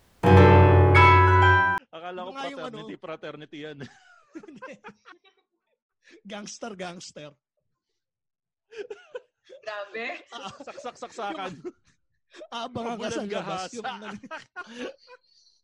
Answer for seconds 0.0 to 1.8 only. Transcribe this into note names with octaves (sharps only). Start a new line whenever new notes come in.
F1 F#2
D4 A4
B5 E6 G#6 C#7
B5 F#6
G5